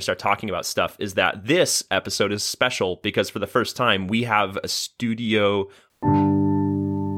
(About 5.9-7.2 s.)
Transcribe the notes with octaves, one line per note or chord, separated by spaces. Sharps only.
G2 D3 G3 D4 A5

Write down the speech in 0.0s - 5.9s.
start talking about stuff, is that this episode is special because for the first time we have a studio